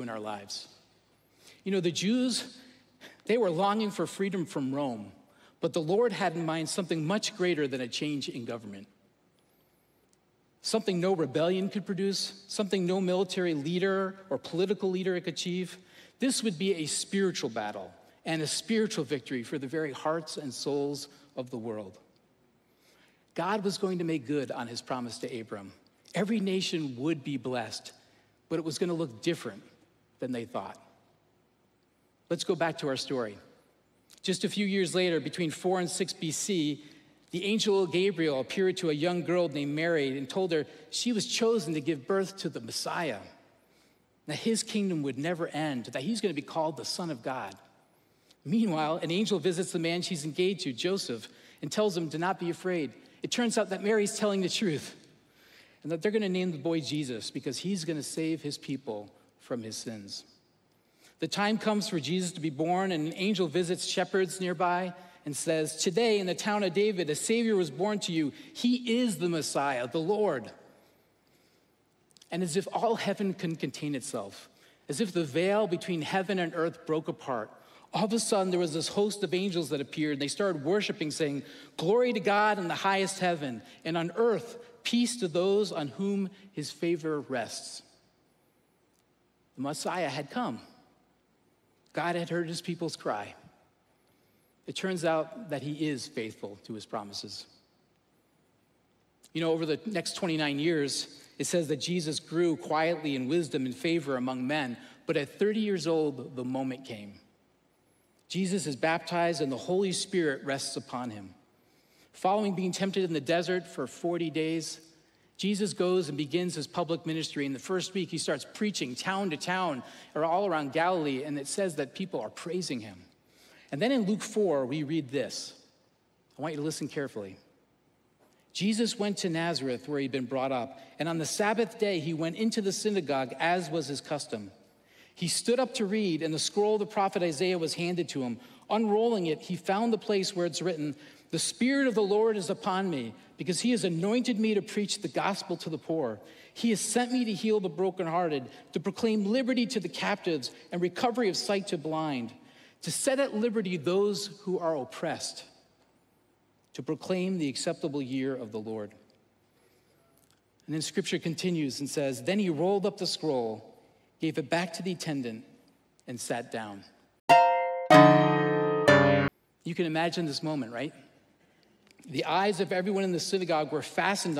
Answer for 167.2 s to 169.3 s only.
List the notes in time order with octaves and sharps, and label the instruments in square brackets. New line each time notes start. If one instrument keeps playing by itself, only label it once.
[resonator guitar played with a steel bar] C5 F5 A#5
[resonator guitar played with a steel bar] D3 F3 F#5 [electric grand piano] D#4 D#5
[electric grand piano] G2 C#3 [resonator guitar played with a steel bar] D5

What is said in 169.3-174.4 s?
You can imagine this moment, right? The eyes of everyone in the synagogue were fastened